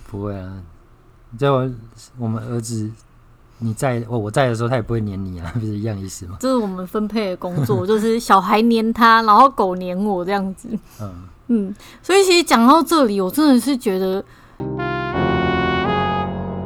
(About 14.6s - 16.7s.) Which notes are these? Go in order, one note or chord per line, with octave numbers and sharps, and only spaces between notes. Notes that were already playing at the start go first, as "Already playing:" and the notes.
Already playing: C2 C3 D#3
F4
F1 D#2 C#3 F3 C4 F#4
F#1 F#2 C#3 G#4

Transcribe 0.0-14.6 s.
不会啊，在我我们儿子。你在我我在的时候，他也不会黏你啊， 不是一样意思吗？这是我们分配的工作， 就是小孩黏他，然后狗黏我这样子。嗯嗯，所以其实讲到这里，我真的是觉得